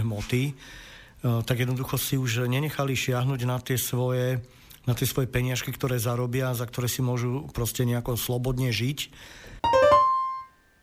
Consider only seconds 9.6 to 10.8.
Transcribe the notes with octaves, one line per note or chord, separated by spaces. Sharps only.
A#5
C5
D5
C6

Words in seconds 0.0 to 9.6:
hmoty, tak jednoducho si už nenechali šiahnuť na tie svoje na tie svoje peniažky, ktoré zarobia, za ktoré si môžu proste nejako slobodne žiť.